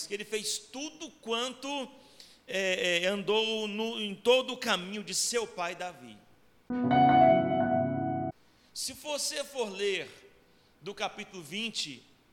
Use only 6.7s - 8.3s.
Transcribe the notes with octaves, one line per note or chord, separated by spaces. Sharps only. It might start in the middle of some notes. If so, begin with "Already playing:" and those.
Already playing: B3
C#3
F#5
E4 F#5
E5
F#3
B3 E5
F#5
C#3 E5
E4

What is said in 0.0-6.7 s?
esquerda, ele fez tudo quanto é, é, andou no, em todo o caminho de seu pai Davi.